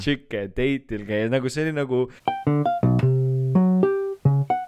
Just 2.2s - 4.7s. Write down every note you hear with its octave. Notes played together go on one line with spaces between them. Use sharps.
G5
D3
F5
B1
C3
F#3
G4
C#3
F#5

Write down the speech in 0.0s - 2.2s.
-hmm. tšikke ja date'il käia, nagu see oli nagu